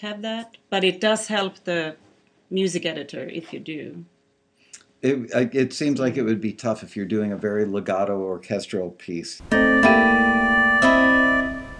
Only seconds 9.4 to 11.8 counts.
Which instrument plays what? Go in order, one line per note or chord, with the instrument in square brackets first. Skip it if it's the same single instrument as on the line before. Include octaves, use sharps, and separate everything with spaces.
[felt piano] A3 C4 [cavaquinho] D#4 [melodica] D5
[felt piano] A3 A#3 D#7 [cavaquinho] E4 G4
[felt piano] C4 [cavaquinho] E4 D#5 E5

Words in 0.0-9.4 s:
have that, but it does help the music editor if you do. It, it seems like it would be tough if you're doing a very legato orchestral piece.